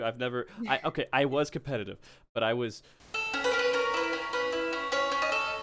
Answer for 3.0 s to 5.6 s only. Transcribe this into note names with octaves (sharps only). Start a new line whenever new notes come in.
A4
C#4
B4
C#4 A#4
B4
C#4 A#4
E4 B4
A#4
C#4
C#4 B4
E4
C#4
C#4 C#5
C#4
D#5
A4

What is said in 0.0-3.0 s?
I've never, I, okay, I was competitive, but I was